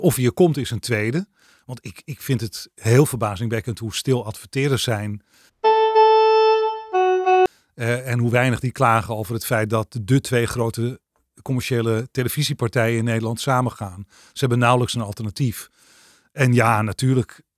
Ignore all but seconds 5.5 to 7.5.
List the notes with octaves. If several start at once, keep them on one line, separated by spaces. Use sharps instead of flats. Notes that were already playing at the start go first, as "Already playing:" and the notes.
A4
A4
F#4
F#4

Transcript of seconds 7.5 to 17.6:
eh, en hoe weinig die klagen over het feit dat de twee grote commerciële televisiepartijen in Nederland samengaan. Ze hebben nauwelijks een alternatief. En ja, natuurlijk